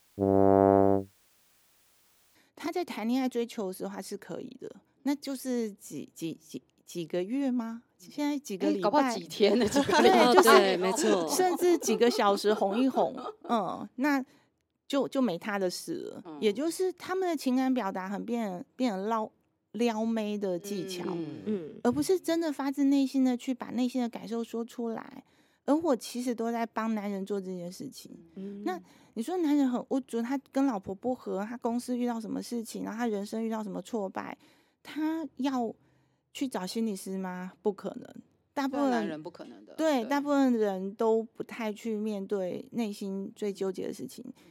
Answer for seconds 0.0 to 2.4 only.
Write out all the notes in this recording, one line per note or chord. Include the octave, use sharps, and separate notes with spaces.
G2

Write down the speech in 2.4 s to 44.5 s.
他在谈恋爱追求的时候，他是可以的，那就是几几几几个月吗？现在几个礼拜，欸、搞不好几天的， 对，就是没错， 甚至几个小时哄一哄，嗯，那就就没他的事了。嗯、也就是他们的情感表达很变变成捞撩妹的技巧，嗯，嗯，而不是真的发自内心的去把内心的感受说出来。而我其实都在帮男人做这件事情。嗯、那你说男人很无助，他跟老婆不和，他公司遇到什么事情，然后他人生遇到什么挫败，他要。去找心理师吗？不可能，大部分男人不可能的。对，大部分人都不太去面对内心最纠结的事情。